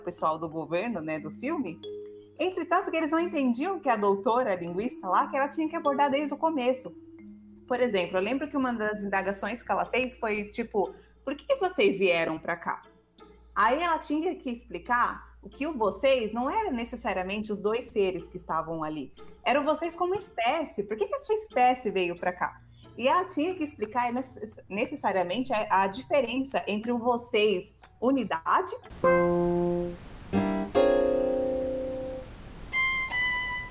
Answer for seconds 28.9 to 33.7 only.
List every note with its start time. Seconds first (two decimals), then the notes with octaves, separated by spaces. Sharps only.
29.04 F3 C5
30.33 G3 A#3 C#4 D4 E4
30.75 C4 D4 F4 G#4 A#4 C#5
32.72 C6
33.10 B5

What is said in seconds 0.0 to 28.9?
pessoal do governo, né, do filme. Entretanto, que eles não entendiam que a doutora linguista lá, que ela tinha que abordar desde o começo. Por exemplo, eu lembro que uma das indagações que ela fez foi tipo, por que vocês vieram para cá? Aí ela tinha que explicar o que o vocês não era necessariamente os dois seres que estavam ali, eram vocês como espécie. Por que, que a sua espécie veio para cá? E ela tinha que explicar necessariamente a, a diferença entre o vocês unidade